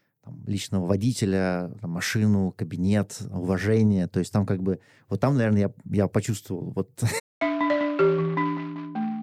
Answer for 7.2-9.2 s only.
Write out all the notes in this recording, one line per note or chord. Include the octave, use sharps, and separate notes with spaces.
D4 E5
D4
D5
D4
E3 G4
E3
D4
D4
D4
A3